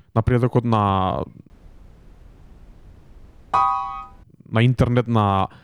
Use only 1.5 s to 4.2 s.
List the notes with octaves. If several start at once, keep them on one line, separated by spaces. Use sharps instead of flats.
G5 B5 C#6 D#6